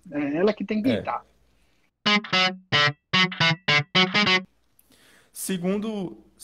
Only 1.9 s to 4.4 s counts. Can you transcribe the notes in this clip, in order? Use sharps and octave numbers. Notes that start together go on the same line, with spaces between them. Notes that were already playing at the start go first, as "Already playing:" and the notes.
G#3
F#3
D3
F#3
E3
D3
F#3
G#3
F#3